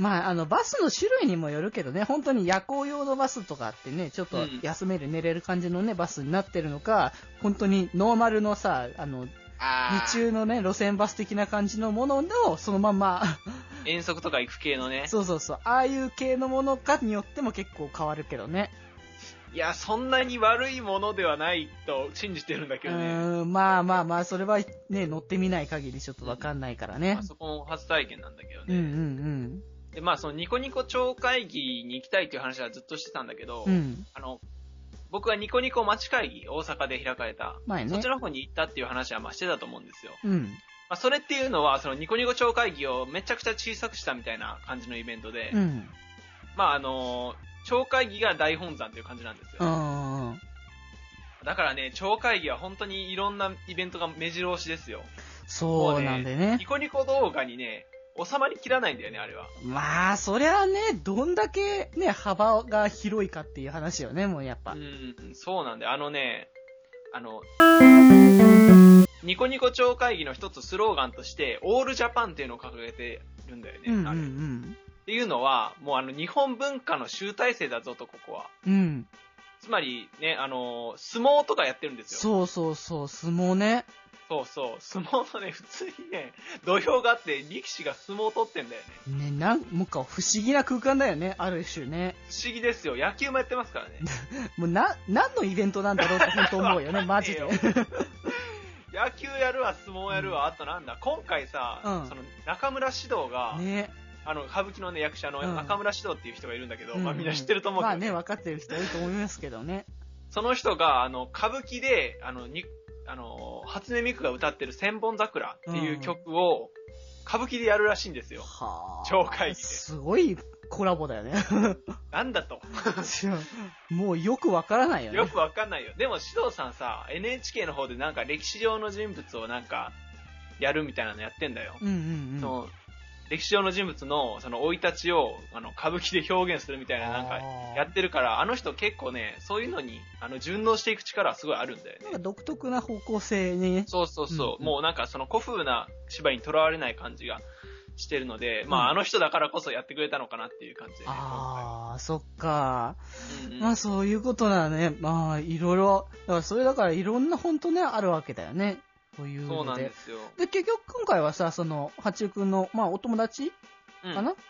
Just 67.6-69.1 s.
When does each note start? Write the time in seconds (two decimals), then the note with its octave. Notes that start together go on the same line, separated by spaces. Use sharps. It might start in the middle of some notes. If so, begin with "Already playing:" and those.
Already playing: E4
67.80 C4
68.10 G3
68.39 A3
68.68 F#3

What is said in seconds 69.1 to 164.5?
ニコニコ超会議の一つスローガンとして、オールジャパンっていうのを掲げてるんだよね。うんうんうあれっん。ていうのは、もうあの、日本文化の集大成だぞと、ここは。うん。つまりね、あの、相撲とかやってるんですよ。そうそうそう、相撲ね。そうそう。相撲のね、普通にね、土俵があって、力士が相撲を取ってんだよね。ね、なん、もうか不思議な空間だよね、ある種ね。不思議ですよ。野球もやってますからね。もうな、何のイベントなんだろうって 本当思うよね、マジで。野球やるわ、相撲やるわ、あとなんだ、今回さ、うんその中村獅童が、ね。あの、歌舞伎のね、役者のうん中村獅童っていう人がいるんだけど、うんまあみんな知ってると思うけど、まあね、分かってる人いると思いますけどね。その人が、あの、歌舞伎で、あの、に、あの、初音ミクが歌ってる千本桜っていう曲を、歌舞伎でやるらしいんですよ。はあ。超会議ですごいコラボだよね。なんだと。もうよくわからないよね。よくわかんないよ。でも、獅童さんさ、NHK の方でなんか歴史上の人物をなんか、やるみたいなのやってんだよ。うんうんうん。その歴史上の人物の、その、生い立ちを、あの、歌舞伎で表現するみたいな、なんか、やってるから、あの人結構ね、そういうのに、あの、順応していく力はすごいあるんだよね。なんか独特な方向性にね。そうそうそう。うんもうなんかその古風な芝居にとらわれない感じがしてるので、まああの人だからこそやってくれたのかなっていう感じで、ね。ああ、そっか。うんうんまあそういうことだね。まあいろいろ、だからそれだからいろんな本当ね、あるわけだよね。というそうな。んですよ。で、結局今回はさ、その、八中くんの、まあ、お友達うんかな、